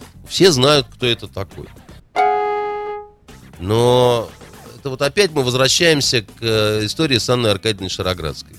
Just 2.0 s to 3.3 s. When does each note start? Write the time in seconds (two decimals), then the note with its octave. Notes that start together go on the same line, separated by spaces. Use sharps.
2.16 G#4 F5 F#5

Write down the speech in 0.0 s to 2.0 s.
Все знают, кто это такой.